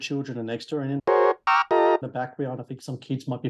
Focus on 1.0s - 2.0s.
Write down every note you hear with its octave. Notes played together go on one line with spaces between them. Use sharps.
F#4 G#4 A#4 C5 C#5
G5 A#5 C#6 D6 E6 F6
F4 G4 A4 D#5 A#5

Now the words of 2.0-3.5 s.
the background, I think some kids might be